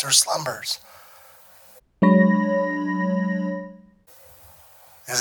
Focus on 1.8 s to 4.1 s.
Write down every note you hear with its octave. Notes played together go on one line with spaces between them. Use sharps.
F#3 G#3 D4 C#5 B5 A#6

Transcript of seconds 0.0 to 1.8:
or slumbers.